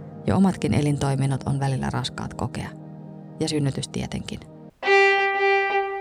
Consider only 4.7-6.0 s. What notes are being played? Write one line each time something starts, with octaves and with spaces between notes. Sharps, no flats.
G4
G4